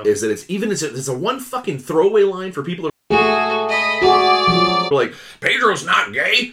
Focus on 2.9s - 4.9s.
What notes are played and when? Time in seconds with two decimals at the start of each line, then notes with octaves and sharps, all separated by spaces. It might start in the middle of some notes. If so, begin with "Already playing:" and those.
3.11 A3 F#4 G#4
3.69 D#5 B5
4.02 F#4 G#4 D5
4.47 F3 F#3